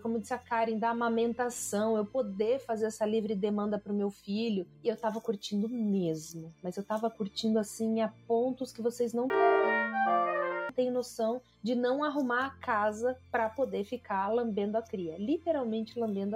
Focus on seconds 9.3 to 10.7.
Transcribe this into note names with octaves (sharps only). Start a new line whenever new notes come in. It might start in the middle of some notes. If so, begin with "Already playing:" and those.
Already playing: A2 G4 A#4
F5
D#5
A3 A#4 D5
G5
F3 D5 F5
D#5
D5
C5
A#4 D5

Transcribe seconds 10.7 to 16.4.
têm noção de não arrumar a casa para poder ficar lambendo a cria, literalmente lambendo